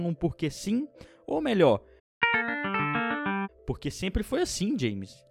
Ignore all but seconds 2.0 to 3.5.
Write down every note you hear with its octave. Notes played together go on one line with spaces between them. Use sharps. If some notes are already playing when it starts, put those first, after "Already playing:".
A#4
A#3 A4
D4
G3
D3 A4
A#3
D4
G3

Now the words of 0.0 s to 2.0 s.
num porquê sim, ou melhor,